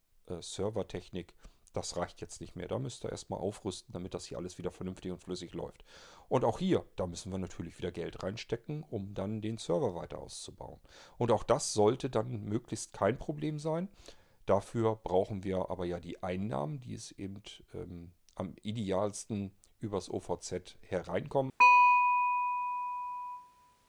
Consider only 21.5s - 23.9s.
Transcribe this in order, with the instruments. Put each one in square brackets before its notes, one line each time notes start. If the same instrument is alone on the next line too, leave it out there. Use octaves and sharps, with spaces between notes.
[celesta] B5 D#7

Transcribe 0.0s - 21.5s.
äh, Servertechnik, das reicht jetzt nicht mehr. Da müsst ihr erstmal aufrüsten, damit das hier alles wieder vernünftig und flüssig läuft. Und auch hier, da müssen wir natürlich wieder Geld reinstecken, um dann den Server weiter auszubauen. Und auch das sollte dann möglichst kein Problem sein. Dafür brauchen wir aber ja die Einnahmen, die es eben ähm, am idealsten übers OVZ hereinkommen.